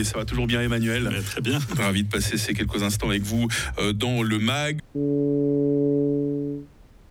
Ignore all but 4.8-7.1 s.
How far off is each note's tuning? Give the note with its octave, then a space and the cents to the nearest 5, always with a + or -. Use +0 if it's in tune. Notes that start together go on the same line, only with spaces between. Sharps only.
D3 -45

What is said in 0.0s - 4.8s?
Ça va toujours bien, Emmanuel? Mais très bien. Ravi de passer ces quelques instants avec vous euh, dans le mag.